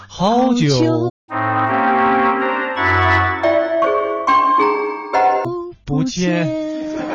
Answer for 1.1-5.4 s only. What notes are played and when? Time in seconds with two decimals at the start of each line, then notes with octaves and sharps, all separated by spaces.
1.30 A2 C4 D#4
1.68 A#3 C4 C#4 G4
2.41 D4 C5 A#5
2.76 F#2 E4 F#4 B5 C#6 A6
3.43 E4 D5 E5 G5
3.82 G#4 C5 C#6
4.27 D4 G5 C6 C#6
4.58 D#4 G#4 G5 A#5
5.13 G4 B4 C5 D#5 F#5 A#5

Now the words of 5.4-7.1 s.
不见，